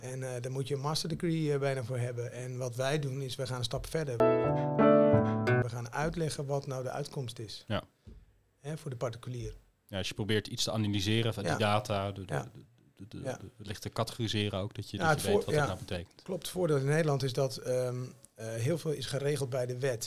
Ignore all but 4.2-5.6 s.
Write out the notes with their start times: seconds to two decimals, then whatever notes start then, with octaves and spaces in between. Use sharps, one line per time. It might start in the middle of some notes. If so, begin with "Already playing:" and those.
Already playing: B2 B3 E4 A4 E5
4.44 D3
4.79 A3 D4 A4 D5
5.13 A2
5.47 B2